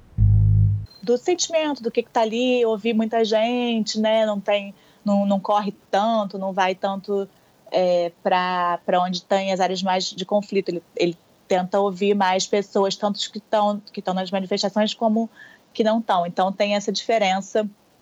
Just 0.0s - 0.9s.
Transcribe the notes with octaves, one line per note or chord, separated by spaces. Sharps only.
G#1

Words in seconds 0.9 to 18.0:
do sentimento, do que está ali, ouvir muita gente, né? Não tem, não, não corre tanto, não vai tanto é, para onde tem as áreas mais de conflito. Ele, ele tenta ouvir mais pessoas, tantos que estão que estão nas manifestações como que não estão. Então tem essa diferença